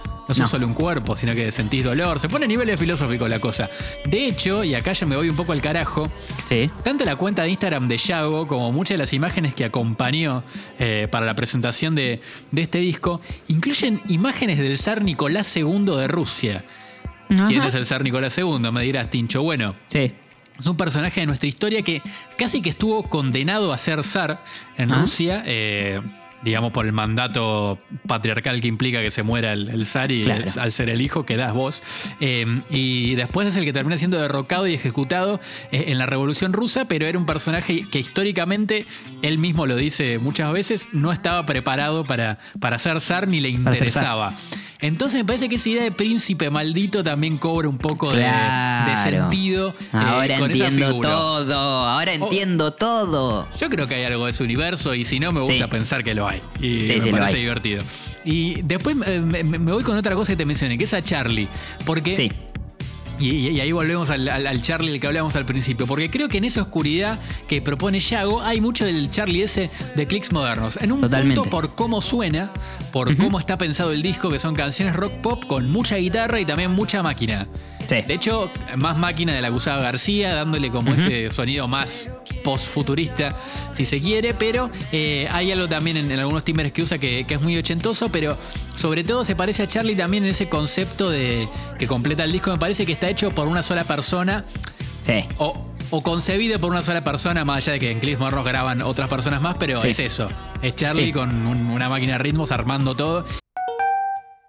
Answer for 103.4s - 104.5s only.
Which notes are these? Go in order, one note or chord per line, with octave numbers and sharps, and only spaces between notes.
F#5
A#4
G5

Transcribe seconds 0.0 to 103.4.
No sos No. solo un cuerpo, sino que sentís dolor. Se pone a niveles filosóficos la cosa. De hecho, y acá ya me voy un poco al carajo, Sí. tanto la cuenta de Instagram de Yago como muchas de las imágenes que acompañó eh, para la presentación de, de este disco incluyen imágenes del zar Nicolás II de Rusia. ¿Quién es el zar Nicolás II? Me dirás, Tincho. Bueno, Sí. es un personaje de nuestra historia que casi que estuvo condenado a ser zar en Ah. Rusia. eh, digamos, por el mandato patriarcal que implica que se muera el, el zar y Claro. al ser el hijo quedás vos. Eh, y después es el que termina siendo derrocado y ejecutado eh, en la Revolución Rusa, pero era un personaje que históricamente, él mismo lo dice muchas veces, no estaba preparado para, para ser zar ni le interesaba. Entonces me parece que esa idea de príncipe maldito también cobra un poco de- sentido. eh, Ahora con esa entiendo figura. todo. Ahora Oh. entiendo todo. Yo creo que hay algo de ese universo y si no me gusta Sí. pensar que lo hay. Y Sí, me sí, parece divertido. Y después eh, me, me- me voy con otra cosa que te mencioné, que es a Charlie. Porque Sí. Y, ahí volvemos al, al- al Charlie del que hablábamos al principio, porque creo que en esa oscuridad que propone Yago hay mucho del Charlie ese de clics modernos. En un Totalmente. punto por cómo suena, por cómo está pensado el disco, que son canciones rock pop con mucha guitarra y también mucha máquina. Sí. De hecho, más máquina de la que usaba García, dándole como ese sonido más post-futurista, si se quiere, pero eh, hay algo también en, en algunos timbres que usa que, que es muy ochentoso, pero sobre todo se parece a Charlie también en ese concepto de que completa el disco, me parece que está hecho por una sola persona Sí. o, o concebido por una sola persona, más allá de que en Cliff Morros graban otras personas más, pero Sí. es eso. Es Charlie Sí. con un- una máquina de ritmos armando todo